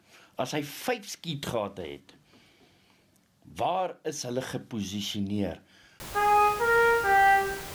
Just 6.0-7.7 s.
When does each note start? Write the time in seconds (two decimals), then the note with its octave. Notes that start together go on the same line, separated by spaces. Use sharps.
6.16 G#4
6.61 A#4
7.04 G4